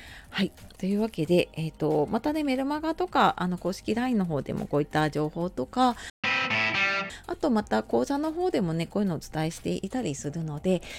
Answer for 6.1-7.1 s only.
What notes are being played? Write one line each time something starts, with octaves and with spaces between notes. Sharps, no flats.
C4 B4
A2 E4
G3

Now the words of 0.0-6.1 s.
はい。というわけで、えっ、ー、と、またね、メルマガとか、あの、公式 LINE の方でもこういった情報とか、